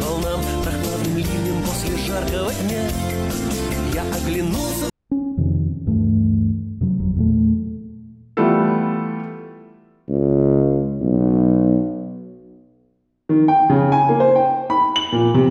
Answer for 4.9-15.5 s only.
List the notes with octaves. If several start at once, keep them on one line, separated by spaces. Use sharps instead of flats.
C#4
F2 C3 D#3
D2 G2 E3 A3
F#2 C3 F#3
G1 F2 F#3
E2 A#2 G#3 A3
E3 G3 A3 B3 F4 A4
C#2
B1
D#3
G5
C#3
G#5
A#3
C5
G5
B5
F#7
A#2
C3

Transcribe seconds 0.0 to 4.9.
волнам Прохладным ливнем после жаркого дня Я оглянулся